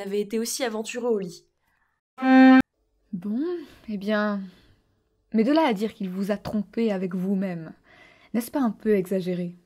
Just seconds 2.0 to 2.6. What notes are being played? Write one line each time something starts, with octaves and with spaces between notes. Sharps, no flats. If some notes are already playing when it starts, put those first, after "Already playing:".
C4